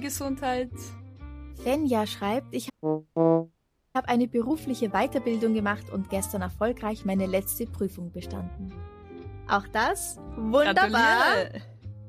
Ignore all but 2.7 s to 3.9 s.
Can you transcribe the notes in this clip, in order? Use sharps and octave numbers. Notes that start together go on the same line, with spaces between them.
D#3
E3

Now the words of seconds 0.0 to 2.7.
Gesundheit. Fenja schreibt, ich